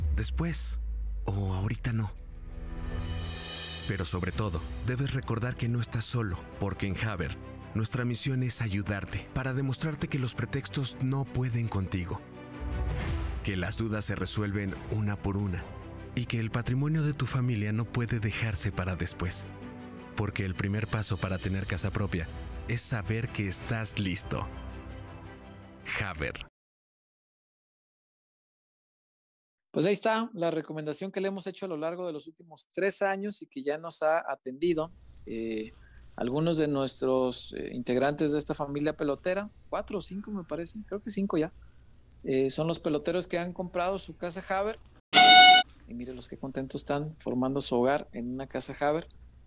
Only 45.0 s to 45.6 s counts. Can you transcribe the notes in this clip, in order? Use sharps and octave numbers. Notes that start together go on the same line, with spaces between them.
F#5